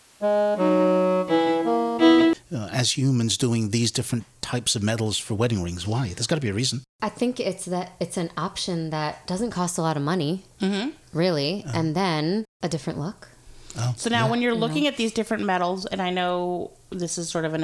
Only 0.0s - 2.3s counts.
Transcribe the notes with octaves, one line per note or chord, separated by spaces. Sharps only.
G#3
F#3 D#4
E3 E4
A#3
B3 E4